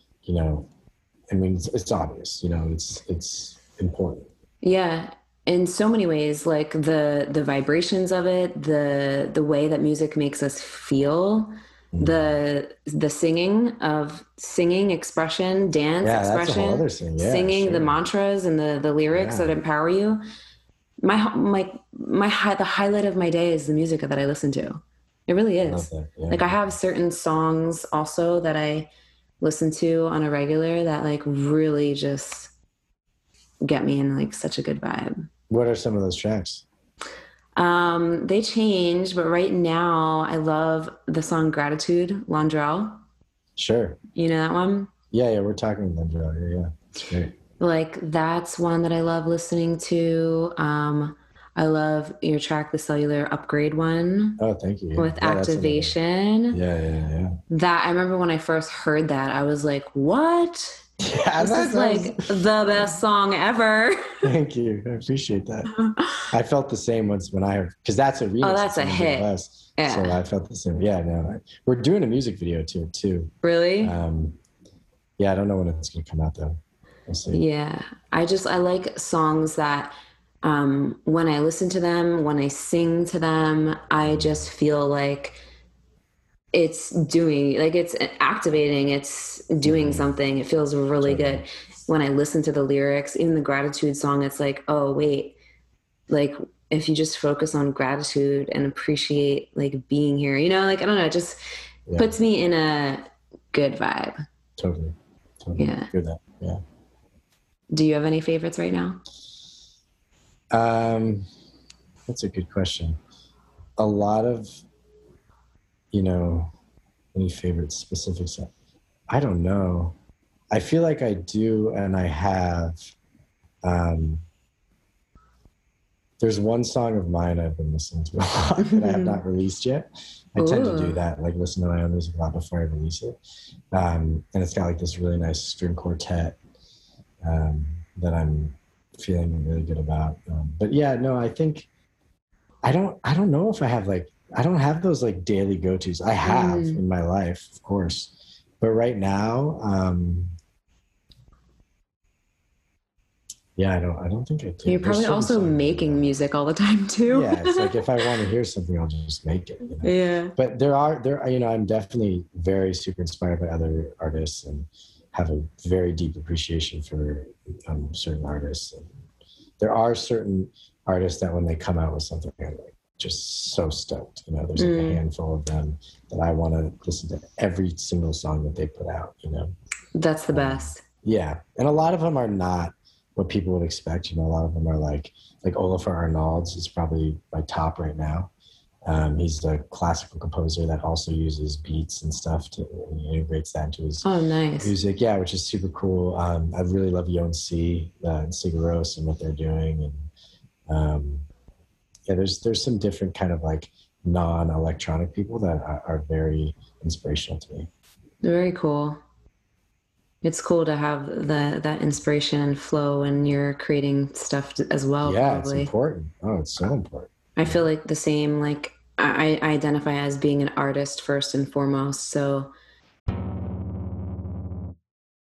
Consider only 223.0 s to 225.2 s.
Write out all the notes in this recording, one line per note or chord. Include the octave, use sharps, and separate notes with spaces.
E2 G2 A#2 F#3